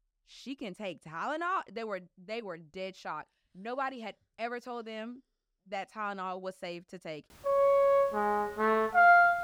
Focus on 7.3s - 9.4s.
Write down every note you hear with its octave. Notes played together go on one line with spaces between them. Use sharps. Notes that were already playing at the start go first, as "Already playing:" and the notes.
C#5
G#3
A3
F5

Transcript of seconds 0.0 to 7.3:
she can take Tylenol. They were they were dead shocked. Nobody had ever told them that Tylenol was safe to take